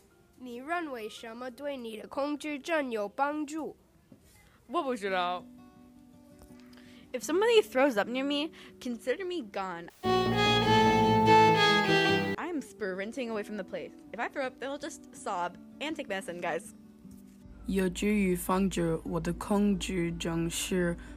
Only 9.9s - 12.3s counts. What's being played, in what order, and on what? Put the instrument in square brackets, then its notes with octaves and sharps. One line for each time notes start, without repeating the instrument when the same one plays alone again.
[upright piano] A#1 [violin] F#4
[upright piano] A#1
[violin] G#4
[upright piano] A#1
[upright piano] A2 [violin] A4
[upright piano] A#1
A2
[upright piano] E3 [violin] A4
[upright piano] E3
[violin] G#4
[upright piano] G#3
[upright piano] E3 [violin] G4
[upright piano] G2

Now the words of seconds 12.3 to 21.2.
I am sprinting away from the place. If I throw up, they'll just sob and take medicine, guys. 有助于防止我的恐惧症是